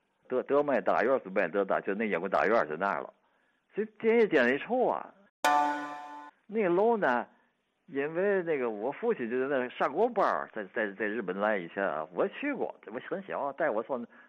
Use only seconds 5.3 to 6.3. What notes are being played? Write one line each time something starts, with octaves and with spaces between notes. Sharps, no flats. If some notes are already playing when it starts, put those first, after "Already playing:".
D3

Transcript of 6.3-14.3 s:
那楼呢？因为那个我父亲就在那上过班儿在在在日本来以前啊，我去过，我很小带我上里